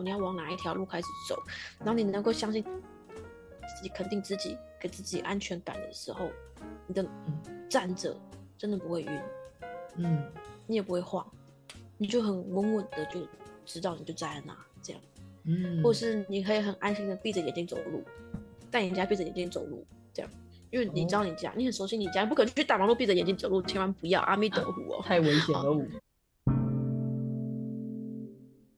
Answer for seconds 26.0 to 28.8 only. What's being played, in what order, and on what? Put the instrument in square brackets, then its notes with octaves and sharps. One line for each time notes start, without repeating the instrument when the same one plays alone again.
[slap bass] C3 A3 D4